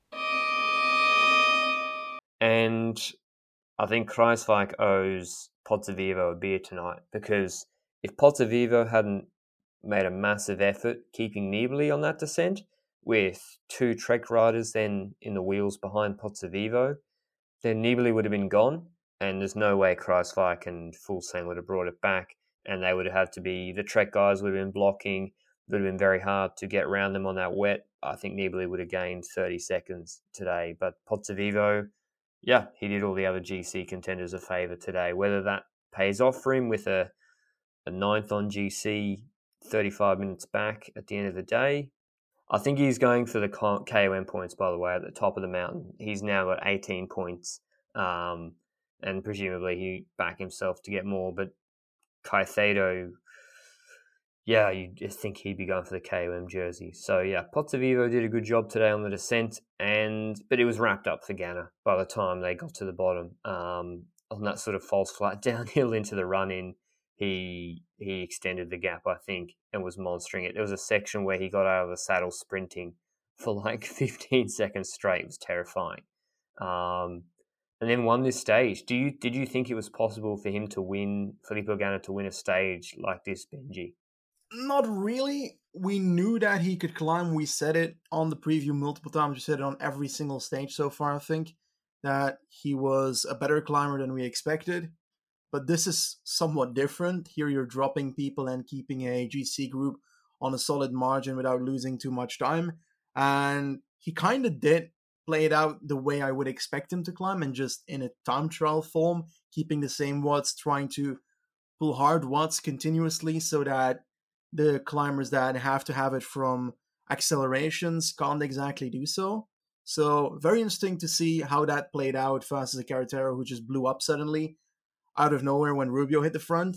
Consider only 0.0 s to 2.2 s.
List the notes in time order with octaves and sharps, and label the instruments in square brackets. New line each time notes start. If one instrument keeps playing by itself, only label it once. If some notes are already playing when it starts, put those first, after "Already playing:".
[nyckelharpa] D#5 D6